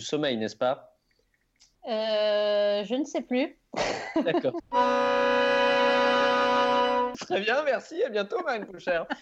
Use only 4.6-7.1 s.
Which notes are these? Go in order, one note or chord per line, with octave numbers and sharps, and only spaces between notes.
B3 C#4 B5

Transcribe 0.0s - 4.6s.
sommeil, n'est-ce pas? Euh, je ne sais plus. D'accord.